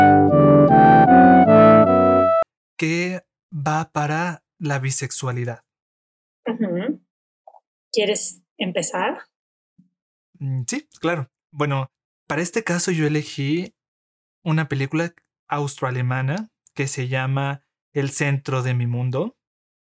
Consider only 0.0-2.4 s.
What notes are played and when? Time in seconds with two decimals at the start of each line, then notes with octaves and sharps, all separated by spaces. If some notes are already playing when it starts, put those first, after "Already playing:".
Already playing: G2 D3 G3 F#5
0.29 E2 D3 G3 D4 D5
0.67 D2 C3 E3 A3 D4 G5
1.05 F#2 F#3 C4 E4 F#5
1.44 A2 E3 A3 D4 E5
1.82 F#2 F#3 B3 E5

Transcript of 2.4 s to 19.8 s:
que va para la bisexualidad. ¿Quieres empezar? Mm, sí, claro. Bueno, para este caso yo elegí una película austroalemana que se llama El centro de mi mundo.